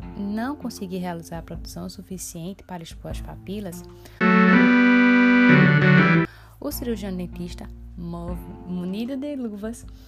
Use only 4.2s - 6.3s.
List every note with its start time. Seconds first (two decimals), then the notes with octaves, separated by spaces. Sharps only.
4.21 F#3 A3
4.48 A3
4.53 G3 B3
5.49 D3 F#3
5.65 D3
5.82 D3 F#3
5.97 E3 G3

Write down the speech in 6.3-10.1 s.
o cirurgião dentista, munido de luvas,